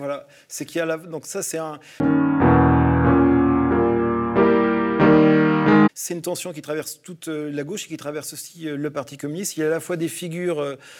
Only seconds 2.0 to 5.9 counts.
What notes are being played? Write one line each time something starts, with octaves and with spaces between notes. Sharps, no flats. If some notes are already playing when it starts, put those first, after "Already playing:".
Already playing: G2 D#3 A#3 C#4
E2 B2 A#3 C#4 E4
A#2 A#3 C#4
A#2 G3 A#3
G3 A#3 E4 G4 A#4
D#3 G3 A#3
D#3 G#3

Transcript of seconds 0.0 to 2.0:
Voilà, c'est qu'il y a la, donc ça c'est un,